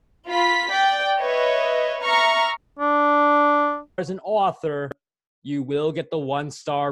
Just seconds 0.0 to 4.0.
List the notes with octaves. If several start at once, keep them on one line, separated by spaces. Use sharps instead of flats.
F4 B5 B6
D5 G5
B4 C#5 D#5 E5
E5 A#5 C#6 F6
D4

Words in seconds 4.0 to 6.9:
as an author, you will get the one star